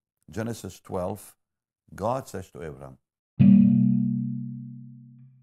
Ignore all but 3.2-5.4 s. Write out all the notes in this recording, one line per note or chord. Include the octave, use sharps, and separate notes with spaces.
C3 G3 A#3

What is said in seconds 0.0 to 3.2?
Genesis 12, God says to Abraham,